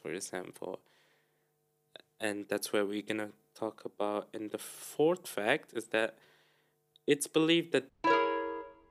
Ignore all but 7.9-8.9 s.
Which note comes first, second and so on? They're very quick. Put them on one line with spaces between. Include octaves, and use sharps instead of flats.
E4 C#5 A#4 G#4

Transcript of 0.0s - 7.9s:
For example, and that's where we're gonna talk about. And the fourth fact is that it's believed that